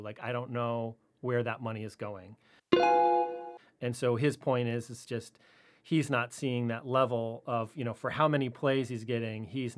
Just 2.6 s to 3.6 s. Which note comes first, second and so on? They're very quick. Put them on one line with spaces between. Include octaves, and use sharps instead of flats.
F4 B4 F5 G#5